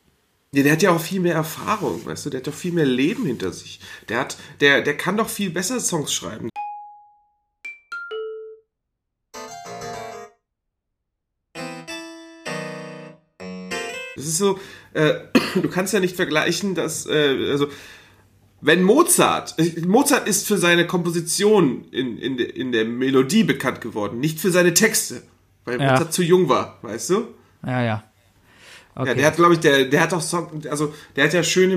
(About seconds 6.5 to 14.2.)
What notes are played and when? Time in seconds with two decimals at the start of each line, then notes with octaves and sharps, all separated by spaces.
6.56 G#5
7.65 D7
7.92 F6
8.11 A4
9.34 A3 B3 D4 B4 C5
9.48 F5 G5
9.65 A#1 C#3 F4 E5
9.81 D#2 F3 A#3 G#4 E5 A5
9.93 A3 A#3 C#4 E4 G4
10.12 G#3 A#3
11.55 E3 B3 C4
11.88 E4 A5 D6
12.46 D#3 F#3 B3 D4 D#4
13.40 F#2
13.71 A#3 C4 F4 G4 A4 A#4
13.89 B4 C5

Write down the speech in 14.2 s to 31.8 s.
Das ist so, äh, du kannst ja nicht vergleichen, dass, äh, also, wenn Mozart, äh, Mozart ist für seine Komposition in, in, in der Melodie bekannt geworden, nicht für seine Texte, weil Ja. Mozart zu jung war, weißt du? Ja, ja. Okay. Ja, der hat, glaube ich, der, der hat auch Song, also der hat ja schöne